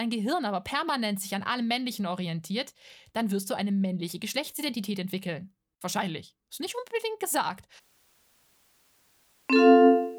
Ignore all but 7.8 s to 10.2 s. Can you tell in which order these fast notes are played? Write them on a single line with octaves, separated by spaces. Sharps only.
C4 A4 F4 F5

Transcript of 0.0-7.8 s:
dein Gehirn aber permanent sich an allem Männlichen orientiert, dann wirst du eine männliche Geschlechtsidentität entwickeln. Wahrscheinlich. Ist nicht unbedingt gesagt.